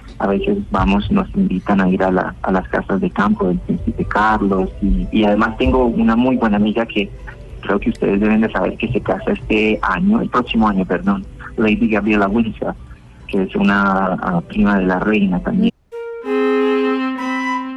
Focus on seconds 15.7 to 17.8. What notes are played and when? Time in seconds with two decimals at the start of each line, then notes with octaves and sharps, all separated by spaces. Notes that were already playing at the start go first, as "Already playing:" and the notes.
15.92 A#4
16.24 C4 G#4
17.18 C4 B5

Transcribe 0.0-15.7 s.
A veces vamos, nos invitan a ir a, la, a las casas de campo del príncipe Carlos. Y, y además tengo una muy buena amiga que creo que ustedes deben de saber que se casa este año, el próximo año, perdón, Lady Gabriela Windsor, que es una ah, prima de la reina también.